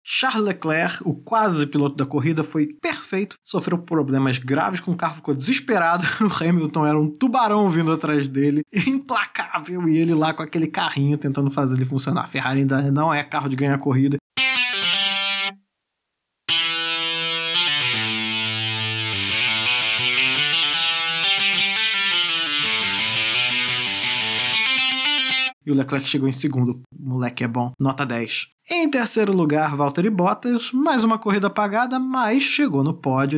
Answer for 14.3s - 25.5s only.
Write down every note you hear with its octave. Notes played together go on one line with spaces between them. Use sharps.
C4
B3
G3
F3
G3
E3
F3
D3
B2
A2
G2
A2
B2
A2
B2
A2
B2
C3
D3
E3
D3
E3
G3
G3
F3
G3
A3
G3
F3
E3
D3
A2
G2
A2
A2
B2
B2
B2
G2
B2
A2
B2
A3
C4
C4
C4
D4
C4
C4